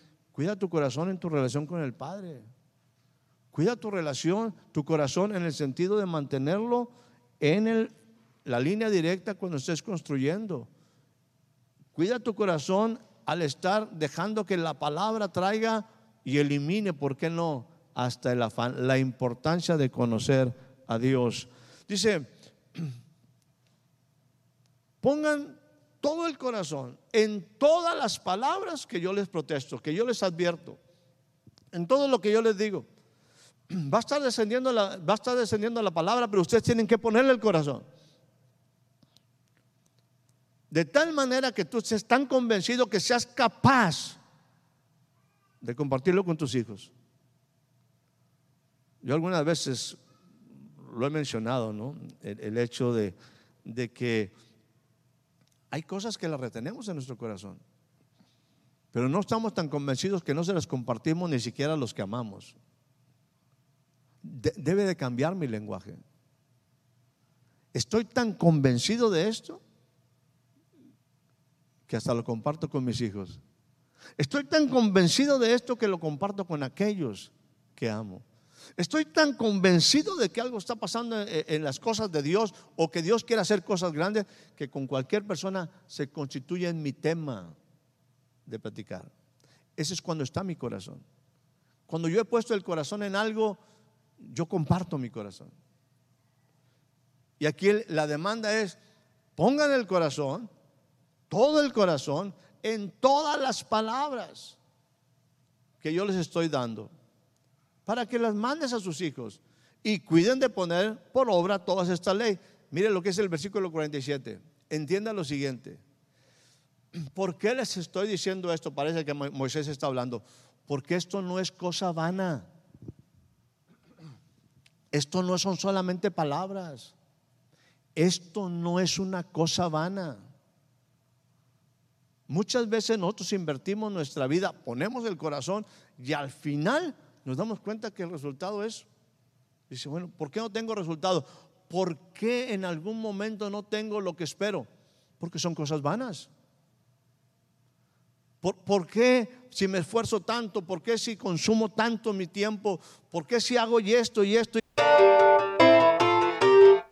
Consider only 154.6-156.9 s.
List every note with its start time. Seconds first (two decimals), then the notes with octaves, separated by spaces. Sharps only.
154.78 D3 A#3 D4
154.98 G3
155.19 D3
155.39 G3
155.60 A2 C4 E4
155.80 E3 A3
156.00 A2 F4 A4
156.21 E3 A3
156.41 C3 G4 A#4
156.61 F3 A3